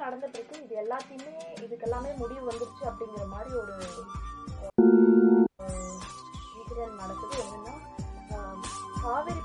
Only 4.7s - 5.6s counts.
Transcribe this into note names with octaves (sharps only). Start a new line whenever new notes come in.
A3 A#3 F4 F#4